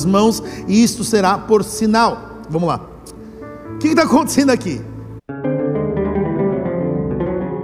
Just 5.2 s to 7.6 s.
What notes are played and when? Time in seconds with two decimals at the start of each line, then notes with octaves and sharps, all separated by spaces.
5.29 C#3
5.44 D3 C4
5.59 D3
5.75 D#2 G#3
5.90 D#2
5.97 G3
6.05 D2 G#3
6.15 G3
6.20 D2
6.25 E3
6.36 C3 G3
6.50 C3 F#3
6.65 F2 F3
6.81 D3
6.95 C2
7.11 B2
7.20 F3
7.26 E2 F#3
7.41 C#3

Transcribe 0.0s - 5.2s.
mãos, e isto será por sinal. Vamos lá. O que está acontecendo aqui?